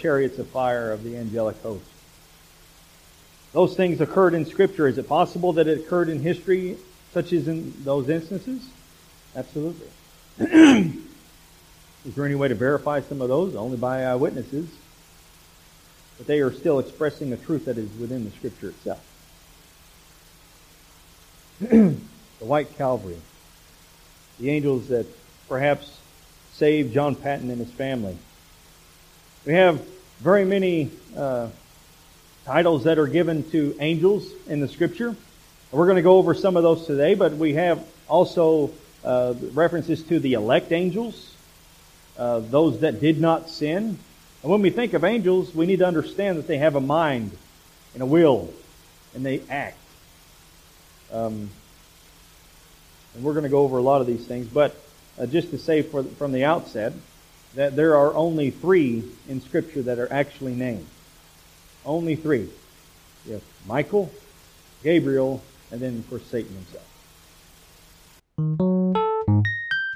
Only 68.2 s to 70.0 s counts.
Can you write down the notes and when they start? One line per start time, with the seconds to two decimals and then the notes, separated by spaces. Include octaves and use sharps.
68.38 D#3
68.60 F#3
68.95 A4
69.28 G#2
69.45 A#6
69.71 G6